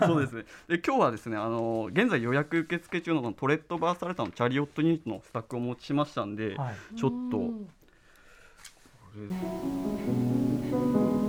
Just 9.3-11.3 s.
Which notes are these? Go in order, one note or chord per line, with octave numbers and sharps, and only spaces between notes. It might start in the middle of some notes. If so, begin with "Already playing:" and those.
Already playing: F#3
E4
C#4
G#3
B2
C#4
D3
B3
G#3